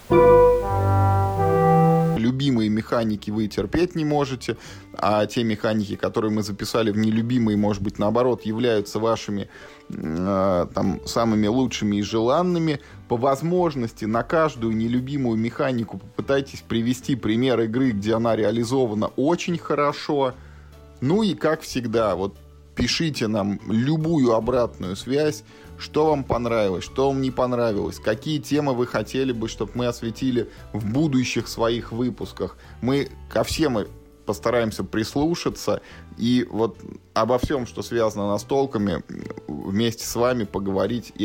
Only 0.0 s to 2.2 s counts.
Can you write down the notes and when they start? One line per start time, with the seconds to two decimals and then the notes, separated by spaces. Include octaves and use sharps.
0.10 G#1 F4 B4 D6
0.63 G1 G3
1.37 E3 G4